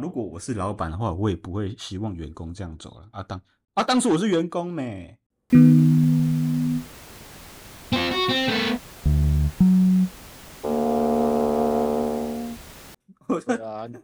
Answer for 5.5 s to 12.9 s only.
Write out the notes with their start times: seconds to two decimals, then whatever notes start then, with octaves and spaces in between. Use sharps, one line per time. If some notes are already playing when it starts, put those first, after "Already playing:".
5.53 D#3 B3
7.93 C4 F4
8.11 F#4
8.29 C4
8.48 A3 B3
9.05 D2
9.60 F#3
10.64 D2 A#3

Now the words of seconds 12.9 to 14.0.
对啊，